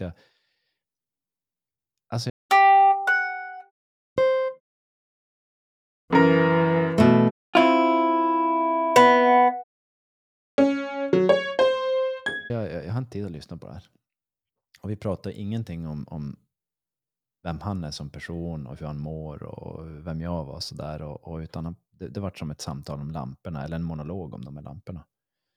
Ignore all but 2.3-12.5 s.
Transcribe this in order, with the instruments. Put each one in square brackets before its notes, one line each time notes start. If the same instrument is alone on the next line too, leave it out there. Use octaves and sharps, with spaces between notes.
[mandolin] G4
F#5
[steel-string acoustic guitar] C5
[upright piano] F#2 A#4 [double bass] E3
[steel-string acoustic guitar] B2 A3
[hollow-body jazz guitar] C4 E4 F4
[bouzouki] B3
[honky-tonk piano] C#4
F#3
C#5
C5
G#6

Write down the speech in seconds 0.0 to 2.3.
jag, alltså